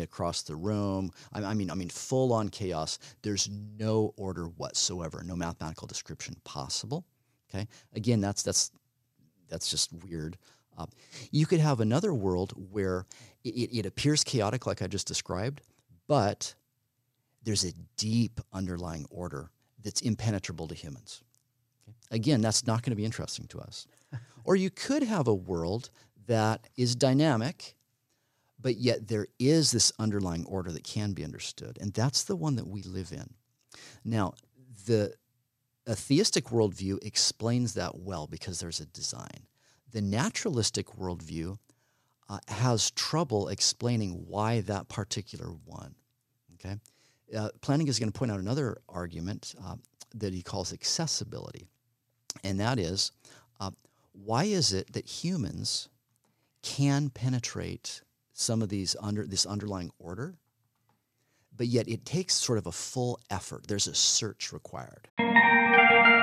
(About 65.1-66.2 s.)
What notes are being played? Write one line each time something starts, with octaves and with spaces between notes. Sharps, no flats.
A#3
A#5
A#3 G5
A#3
G5
F5
A#3
F5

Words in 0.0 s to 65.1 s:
across the room. I, I mean, I mean, full on chaos. There's no order whatsoever, no mathematical description possible. Okay, again, that's that's that's just weird. Uh, you could have another world where it, it appears chaotic, like I just described, but there's a deep underlying order that's impenetrable to humans. Again, that's not going to be interesting to us. or you could have a world that is dynamic, but yet there is this underlying order that can be understood. And that's the one that we live in. Now, the a theistic worldview explains that well because there's a design. The naturalistic worldview uh, has trouble explaining why that particular one. Okay, uh, Plantinga is going to point out another argument uh, that he calls accessibility, and that is uh, why is it that humans can penetrate some of these under this underlying order, but yet it takes sort of a full effort. There's a search required.